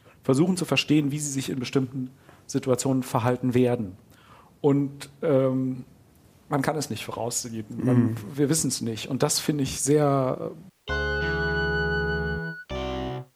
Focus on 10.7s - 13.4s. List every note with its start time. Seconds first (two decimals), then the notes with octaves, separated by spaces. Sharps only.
10.89 D2 G#4 C5 F#6
11.21 E3
12.71 C2 C3 F#4 D5